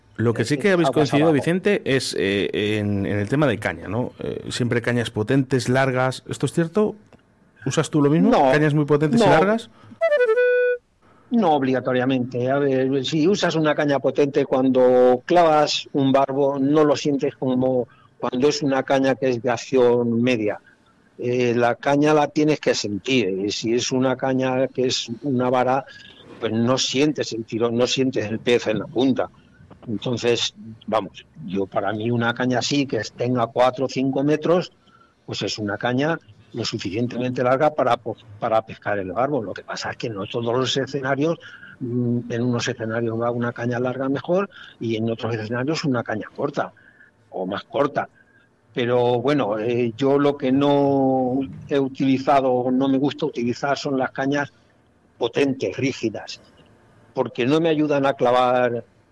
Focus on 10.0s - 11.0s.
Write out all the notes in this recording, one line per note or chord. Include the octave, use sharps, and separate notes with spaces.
E5
D5
B4
A4
B4